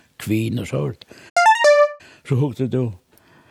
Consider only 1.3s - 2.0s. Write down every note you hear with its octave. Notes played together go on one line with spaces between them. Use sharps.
F5
A5
A#5
D5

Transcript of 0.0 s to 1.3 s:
kvinn og så hørt.